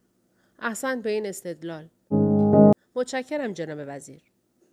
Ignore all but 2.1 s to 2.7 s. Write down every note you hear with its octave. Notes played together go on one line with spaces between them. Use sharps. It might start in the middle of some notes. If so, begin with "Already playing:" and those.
Already playing: G#2 D#3 G#3 C#4
D#3 G#3 C#4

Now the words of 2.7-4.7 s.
متشکرم جناب وزیر.